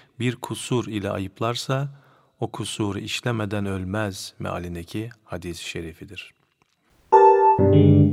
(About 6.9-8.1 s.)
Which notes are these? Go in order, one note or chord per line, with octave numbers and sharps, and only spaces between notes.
G4 A#4 B4 A5
G2 B2
D3 D#3 G#3